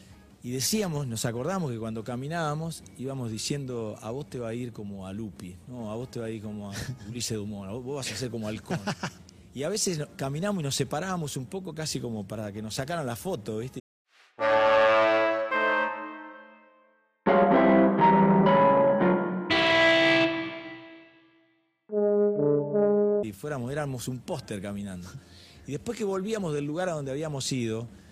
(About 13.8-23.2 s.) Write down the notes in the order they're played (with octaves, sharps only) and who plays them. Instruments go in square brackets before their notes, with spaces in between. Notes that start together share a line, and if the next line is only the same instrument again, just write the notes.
[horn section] A2 [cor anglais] D4 [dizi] C#5
[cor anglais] E4
[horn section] A3 D#4 [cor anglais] C5
[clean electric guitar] F3 G3 G#3 F#4 C#5 F5
F3 G3 C4 E4 C5 E5
D2 E3 F#3 G3 A#5
C#2 A2 G#3 C#5 B5
B1 D3 F#3 F4
[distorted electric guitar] E4 G4
[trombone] G#3
D3
G#3